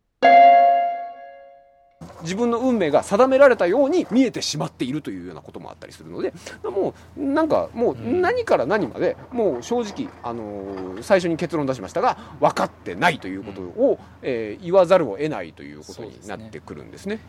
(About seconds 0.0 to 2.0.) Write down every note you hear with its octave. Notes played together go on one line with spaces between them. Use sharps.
C#5 F5